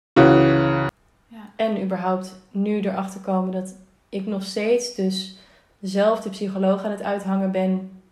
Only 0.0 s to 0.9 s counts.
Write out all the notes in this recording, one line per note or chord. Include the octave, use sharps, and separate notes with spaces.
C#2 C#3 E3 F#4